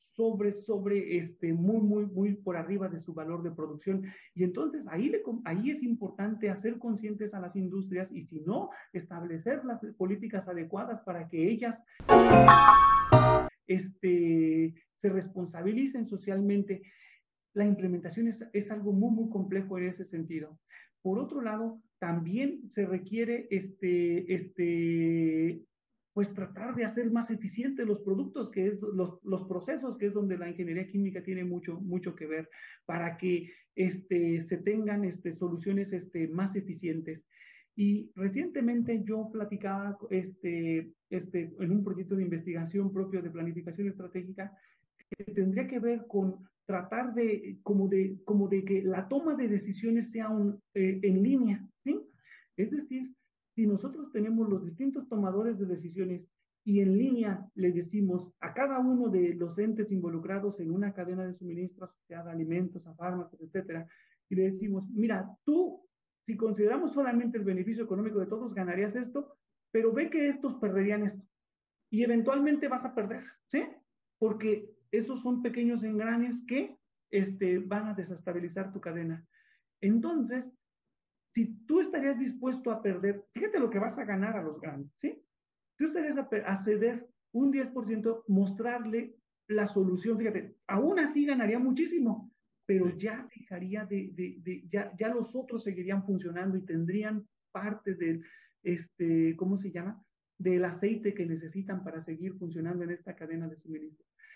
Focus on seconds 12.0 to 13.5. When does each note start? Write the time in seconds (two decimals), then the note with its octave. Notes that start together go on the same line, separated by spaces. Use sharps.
12.09 A#3 F4 F#4 G#4 A4 C#5
12.30 C2 A3 C5 F5 D#7
12.48 G#5 C#6 D#6 E6 G6 A6
12.68 C#6
13.12 B1 D#5 A#5 D6